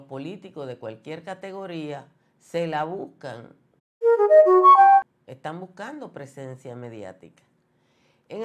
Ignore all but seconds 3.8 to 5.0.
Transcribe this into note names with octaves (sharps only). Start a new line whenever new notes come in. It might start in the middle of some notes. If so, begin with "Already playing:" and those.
A#4
G#4
D#5
F#4
C#6
G5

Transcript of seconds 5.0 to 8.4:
están buscando presencia mediática. En